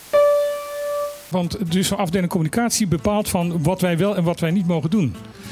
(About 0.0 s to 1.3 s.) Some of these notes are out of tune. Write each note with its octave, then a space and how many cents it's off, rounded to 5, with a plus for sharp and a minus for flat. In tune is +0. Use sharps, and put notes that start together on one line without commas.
D5 -20